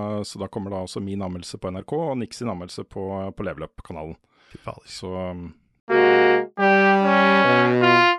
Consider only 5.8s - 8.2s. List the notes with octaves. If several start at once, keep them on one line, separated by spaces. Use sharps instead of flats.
C3 G#3 A#3 F#4
G3 G4
C#4
B2
F4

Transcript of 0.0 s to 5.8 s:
så, da kommer da også min anmeldelse på NRK og Niks sin anmeldelse på, på Leveløp-kanalen. Så um,